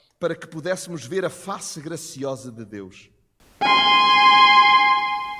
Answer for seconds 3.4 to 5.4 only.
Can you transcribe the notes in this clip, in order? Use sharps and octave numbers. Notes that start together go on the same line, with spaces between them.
G#5 C6